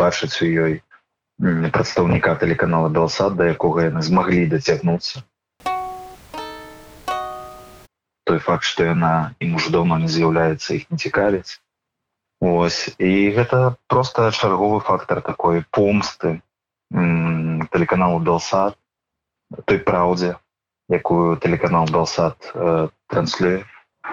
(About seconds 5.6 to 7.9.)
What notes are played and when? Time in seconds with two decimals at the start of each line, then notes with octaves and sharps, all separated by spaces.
5.66 F#4
6.34 D#4 A4
7.08 F#4 D#5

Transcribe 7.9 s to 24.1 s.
той факт что яна і муж дома не з'яўляецца іх не цікавіць. Ось. І гэта просто чарговы фактор такой помсты тэлеканалу белсад той праўдзе якую тэлеканал белсад э, транслюе.